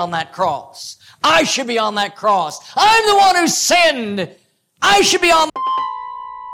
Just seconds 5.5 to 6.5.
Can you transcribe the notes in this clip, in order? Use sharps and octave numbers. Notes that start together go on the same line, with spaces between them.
C6
A5
B5